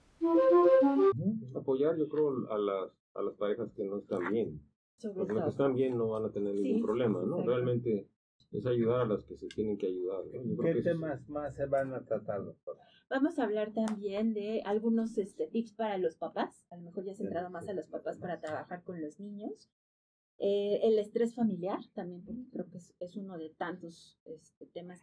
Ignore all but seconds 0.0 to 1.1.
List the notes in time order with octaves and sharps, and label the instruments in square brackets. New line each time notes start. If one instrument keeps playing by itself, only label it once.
[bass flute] E4
C5
F4
C5
C#4
G4